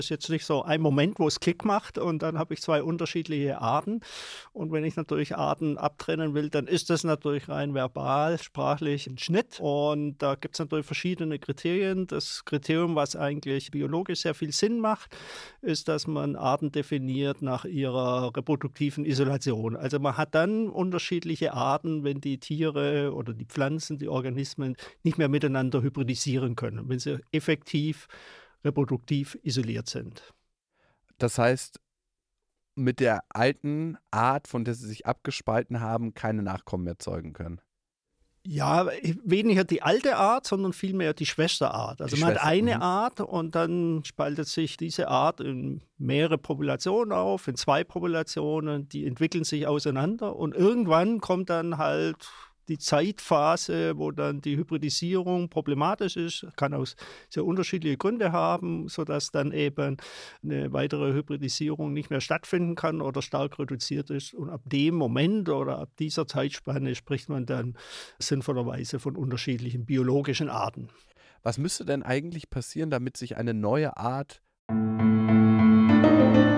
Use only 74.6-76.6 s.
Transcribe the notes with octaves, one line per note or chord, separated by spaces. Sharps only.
A2
A2
A2
A2
A2 D4
D#4
A2 C4
D4